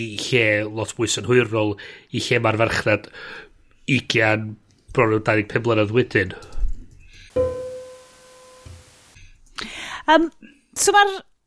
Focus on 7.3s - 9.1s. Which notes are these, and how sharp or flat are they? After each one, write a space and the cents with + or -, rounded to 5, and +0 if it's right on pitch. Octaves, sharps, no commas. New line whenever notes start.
C5 -45